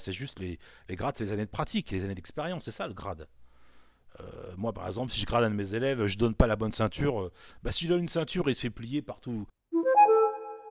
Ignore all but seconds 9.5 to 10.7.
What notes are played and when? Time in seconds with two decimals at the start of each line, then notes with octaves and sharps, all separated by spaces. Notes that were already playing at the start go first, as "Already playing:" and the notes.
9.73 E4
9.84 C5
9.96 G#5
10.07 A4